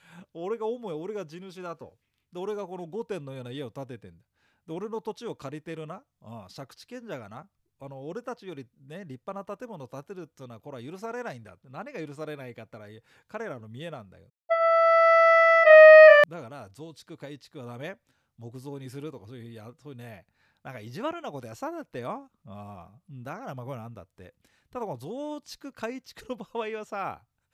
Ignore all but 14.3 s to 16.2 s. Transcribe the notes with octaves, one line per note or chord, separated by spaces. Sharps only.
E5
D#5
D5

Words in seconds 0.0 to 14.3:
俺が思い俺が地主だと。で俺がこの御殿のような家を建ててんだ。で俺の土地を借りてるな、うん、借地権者がな。あの俺たちよりね立派な建物を建てるっていうのはこれは許されないんだって。何が許されないかって言ったら彼らの見えなんだよ。